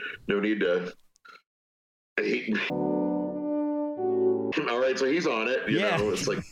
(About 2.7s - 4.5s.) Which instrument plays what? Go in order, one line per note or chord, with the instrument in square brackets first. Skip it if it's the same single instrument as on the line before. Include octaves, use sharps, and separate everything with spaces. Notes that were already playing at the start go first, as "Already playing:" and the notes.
Already playing: [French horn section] D2 D3 F#3 B3 D4
D4
A2 G3 C#4 F#4